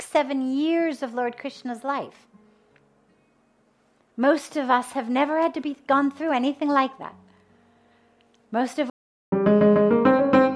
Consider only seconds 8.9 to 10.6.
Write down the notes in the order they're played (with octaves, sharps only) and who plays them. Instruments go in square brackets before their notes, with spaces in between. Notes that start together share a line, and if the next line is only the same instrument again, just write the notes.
[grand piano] G3
G#3
G#3
G#3
A#3
C4
C#4
C4